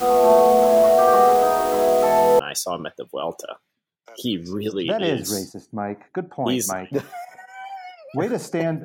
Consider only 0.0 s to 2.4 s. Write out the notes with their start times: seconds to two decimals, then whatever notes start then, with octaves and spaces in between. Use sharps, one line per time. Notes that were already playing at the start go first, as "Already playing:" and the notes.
Already playing: A#2 B3
0.09 A3
0.23 F#3 A3
0.38 A3
0.54 A#2
0.63 E4
0.68 A#2
0.83 B2 F#4
0.98 B2 G4
1.08 G4
1.13 G#3 F#4
1.28 G#3 E4
1.43 B2 D#4
1.58 B2
1.72 G#3 E4
1.87 G#3
2.02 E3 A4
2.17 E3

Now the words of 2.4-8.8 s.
I saw him at the Vuelta. He really That is. is racist, Mike. Good point, Mike. way to stand.